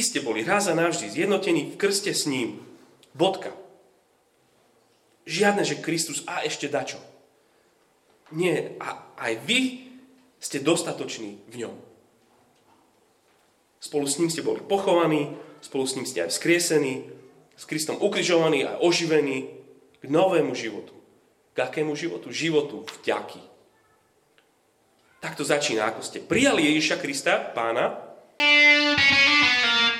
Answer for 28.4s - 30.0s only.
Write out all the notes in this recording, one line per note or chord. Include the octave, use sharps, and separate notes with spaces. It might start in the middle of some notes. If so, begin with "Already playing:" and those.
Already playing: D4
C#4
C#4
D4
B3
A#3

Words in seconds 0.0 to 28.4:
ste boli raz a navždy zjednotení v krste s ním. Bodka. Žiadne, že Kristus a ešte dačo. Nie, a aj vy ste dostatoční v ňom. Spolu s ním ste boli pochovaní, spolu s ním ste aj vzkriesení, s Kristom ukrižovaný a oživený k novému životu. K akému životu? Životu vďaky. Tak to začína, ako ste prijali Ježiša Krista, pána,